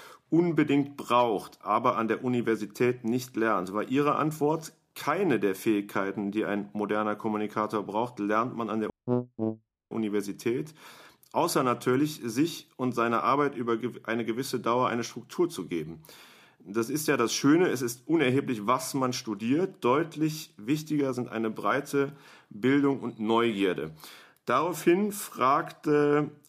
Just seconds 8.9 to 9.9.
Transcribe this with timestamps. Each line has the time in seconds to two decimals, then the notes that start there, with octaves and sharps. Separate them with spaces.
9.07 B2
9.38 A2